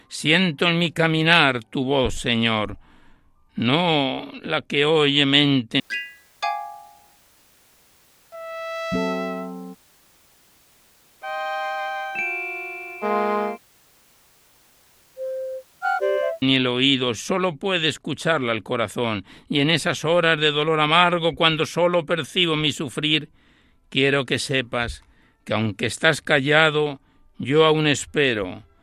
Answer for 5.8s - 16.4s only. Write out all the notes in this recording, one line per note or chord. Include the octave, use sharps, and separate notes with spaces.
G6 G#6 B6 D#7 F7
F5 G5 G#5 D6 G#6
E5
F#3 C4 A4
D#5 G5 C6
F4 F#4 D7 E7
G#3 A#3 F4 C6
C5
F#5 G5 F6 F#6
G4 C5 D5
E5